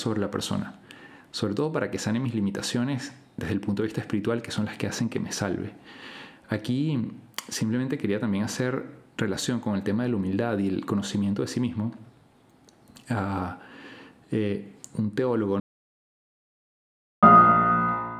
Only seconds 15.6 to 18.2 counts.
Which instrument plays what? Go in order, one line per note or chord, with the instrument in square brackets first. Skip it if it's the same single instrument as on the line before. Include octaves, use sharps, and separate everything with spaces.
[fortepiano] A#1 F5 F6 [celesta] D#6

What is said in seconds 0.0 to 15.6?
sobre la persona, sobre todo para que sane mis limitaciones desde el punto de vista espiritual, que son las que hacen que me salve. Aquí simplemente quería también hacer relación con el tema de la humildad y el conocimiento de sí mismo a eh, un teólogo,